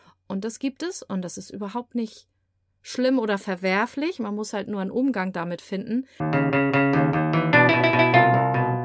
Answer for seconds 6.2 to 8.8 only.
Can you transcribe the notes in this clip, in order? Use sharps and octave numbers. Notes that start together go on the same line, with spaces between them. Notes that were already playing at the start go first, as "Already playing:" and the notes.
Already playing: D#2
C#3
C#3
C#3
D#2
D#2
E3
B2 D4
B2 E4
E4
B2
E4
C2 F4
C2
B2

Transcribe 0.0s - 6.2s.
Und das gibt es und das ist überhaupt nicht schlimm oder verwerflich. Man muss halt nur einen Umgang damit finden,